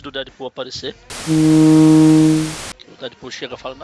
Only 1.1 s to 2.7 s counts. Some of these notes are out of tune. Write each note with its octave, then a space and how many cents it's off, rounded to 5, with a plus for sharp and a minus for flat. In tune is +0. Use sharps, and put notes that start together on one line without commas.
D#3 +10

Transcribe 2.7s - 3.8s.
o Deadpool chega falando,